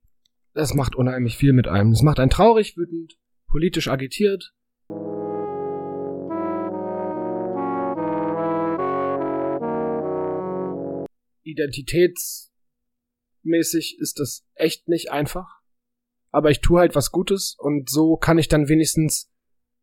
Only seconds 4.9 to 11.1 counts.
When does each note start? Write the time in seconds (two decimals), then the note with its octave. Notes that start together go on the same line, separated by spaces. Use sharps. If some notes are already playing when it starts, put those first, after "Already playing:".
Already playing: G#2 E3
5.05 G#4
5.46 F#2 C#3 E3
6.29 G#2 F#3 E4
6.71 D#4
7.11 A#2 F#3
7.53 C#4
7.94 G#2 E3 D#4
8.35 E4
8.76 F#2 C#3 F#3 F#4
9.18 E4
9.60 F#2 D#3 F#3 A#3
10.01 F#3
10.42 F#2 C#3 E3